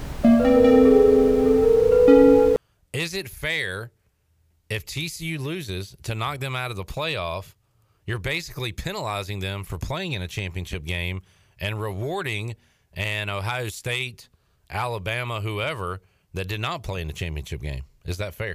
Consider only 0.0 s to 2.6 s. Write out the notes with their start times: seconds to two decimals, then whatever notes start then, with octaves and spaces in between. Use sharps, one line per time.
0.24 A#3 D5 E5
0.40 C4 B4
0.55 A#4
0.64 C4
0.70 A4
0.85 G#4
1.46 A4
1.62 A#4
1.77 B4
1.92 B4
2.08 C#4 A4